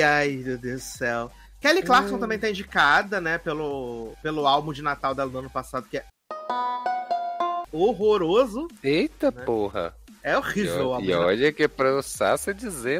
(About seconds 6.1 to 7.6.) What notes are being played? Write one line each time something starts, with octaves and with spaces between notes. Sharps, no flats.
D#5
B3
F#5
F5
F4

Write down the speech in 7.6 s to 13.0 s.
horroroso. Eita Né? porra. É E, horrível e Natal. olha que pra o Sassa dizer,